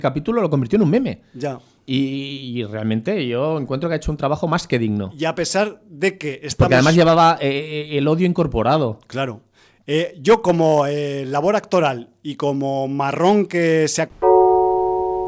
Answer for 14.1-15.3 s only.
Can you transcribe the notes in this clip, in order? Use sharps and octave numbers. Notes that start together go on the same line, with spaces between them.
F#4 A4 C#5 F#5 A#5